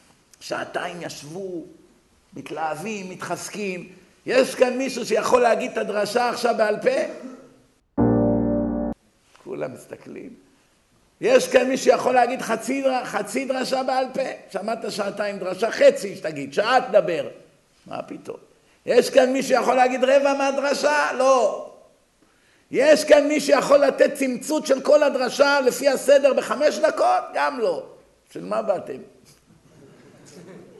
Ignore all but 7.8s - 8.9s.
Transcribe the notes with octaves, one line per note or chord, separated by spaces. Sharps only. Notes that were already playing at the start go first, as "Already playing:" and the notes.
A#1 A#2 G3 D4